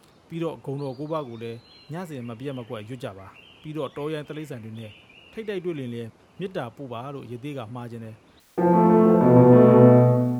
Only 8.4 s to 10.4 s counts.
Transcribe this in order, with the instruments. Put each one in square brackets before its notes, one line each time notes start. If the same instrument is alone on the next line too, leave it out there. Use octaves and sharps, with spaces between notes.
[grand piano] F3
A3
A3
F3
B2
B2
A3
B2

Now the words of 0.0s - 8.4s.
ပြီးတော့ဂုံတော်ကိုဘကိုလည်းညစဉ်မပြတ်မကွက်ရွတ်ကြပါပြီးတော့တော်ရန်တလိษံတွေနဲ့ထိတ်တိုက်တွေ့လင်လဲမေတ္တာပို့ပါလို့ယတိကမှားခြင်းတယ်